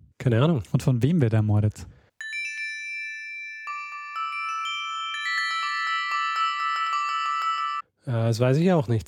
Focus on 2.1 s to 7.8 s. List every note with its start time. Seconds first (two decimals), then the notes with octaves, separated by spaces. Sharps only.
2.21 A6
2.33 D7
2.45 E7
2.58 D7
3.67 D6
3.92 D6
4.16 E6
4.32 D7
4.49 E7
4.65 G7
5.14 A6
5.25 B6
5.38 A6
5.51 E6
5.63 D6
5.87 E6
6.11 D6
6.36 E6
6.60 E6
6.76 E6
6.87 E6
6.93 D6
7.09 E6
7.26 D6
7.42 E6
7.58 E6